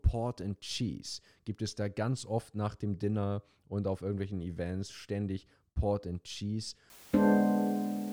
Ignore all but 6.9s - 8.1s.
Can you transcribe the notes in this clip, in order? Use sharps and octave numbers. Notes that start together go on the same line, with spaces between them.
G#3 B3 D4 C5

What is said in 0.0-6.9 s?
Port and Cheese gibt es da ganz oft nach dem Dinner und auf irgendwelchen Events ständig Port and Cheese.